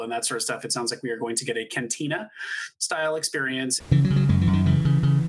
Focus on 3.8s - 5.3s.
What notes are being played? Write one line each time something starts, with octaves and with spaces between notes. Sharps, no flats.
C#3 E3
F#3
C#3
F#3
F#2 G#3
E3
F#2
D#3
C#3 E3
C#3
C#3